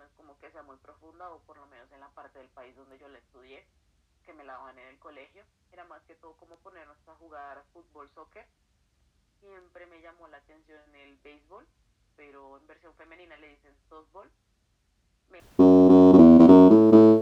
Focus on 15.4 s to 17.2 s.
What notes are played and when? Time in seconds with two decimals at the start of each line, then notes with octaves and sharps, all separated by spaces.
15.59 F#2
15.89 F#2
16.13 F#2
16.18 E2
16.39 E2
16.48 F#2
16.70 A2
16.92 A2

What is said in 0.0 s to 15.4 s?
no es como que sea muy profunda, o por lo menos en la parte del país donde yo la estudié, que me la daban en el colegio, era más que todo como ponernos a jugar fútbol, soccer. Siempre me llamó la atención el béisbol, pero en versión femenina le dicen softball. Me